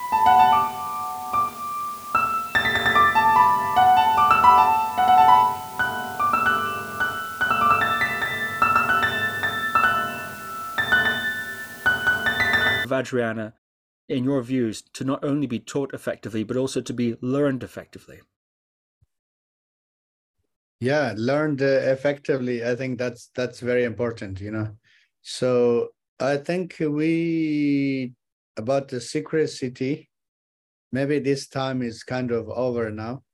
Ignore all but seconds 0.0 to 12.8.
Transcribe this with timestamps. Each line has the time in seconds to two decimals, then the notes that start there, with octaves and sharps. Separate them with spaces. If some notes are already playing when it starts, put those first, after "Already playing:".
Already playing: B5
0.12 A5
0.26 F#5
0.39 A5
0.52 D6
1.33 D6
2.15 E6
2.55 A6
2.65 B6
2.75 A6
2.86 A6
2.95 D6
3.15 A5
3.36 B5
3.76 F#5
3.97 A5
4.17 D6
4.31 E6
4.44 B5
4.58 A5
4.98 F#5
5.08 F#5
5.18 A5
5.28 B5
5.79 F#6
6.20 D6
6.33 E6
6.46 F#6
7.00 F#6
7.41 F#6
7.50 E6
7.61 D6
7.70 E6
7.81 A6
8.01 B6
8.22 A6
8.62 E6
8.76 E6
8.89 F#6
9.03 A6
9.43 A6
9.75 E6
9.84 F#6
10.78 A6
10.92 F#6
11.05 A6
11.86 F#6
12.07 F#6
12.26 A6
12.40 B6
12.53 A6
12.61 F#6
12.67 A6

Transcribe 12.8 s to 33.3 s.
Vajrayana, in your views, to not only be taught effectively, but also to be learned effectively? Yeah, learned uh, effectively. I think that's that's very important, you know. So I think we about the secrecy, maybe this time is kind of over now,